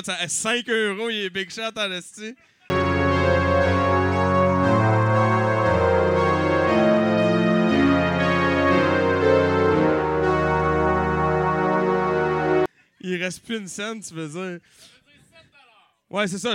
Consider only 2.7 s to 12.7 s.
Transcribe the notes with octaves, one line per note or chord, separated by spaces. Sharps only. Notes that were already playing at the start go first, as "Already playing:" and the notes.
Already playing: F2 C#3 F#3 C#5
C5
F#2 C#3 F#3 C#5
C#5
A2 F#3 C5
C#5
F2 D#3 F#3 C5
C#5
A2 F3 D#5
D#5
F2 C#3 F3 D#5
C#5
F#2 D#3 F#3 C5
A4
D#2 D#3 F#3
F#4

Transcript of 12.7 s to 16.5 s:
Il reste plus une scène, tu veux dire. Ouais, c'est ça.